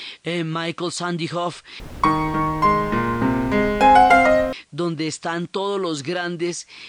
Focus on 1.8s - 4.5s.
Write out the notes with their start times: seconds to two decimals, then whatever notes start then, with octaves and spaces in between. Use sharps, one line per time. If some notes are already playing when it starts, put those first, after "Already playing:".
2.03 D#3 C#6
2.34 D#3
2.62 G#3 C6
2.92 A#2
3.21 C3
3.51 G#3
3.81 C4 G#5
3.95 F#5
4.10 C4 F5
4.25 D#5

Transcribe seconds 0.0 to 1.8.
eh, Michael Sandy Hoff,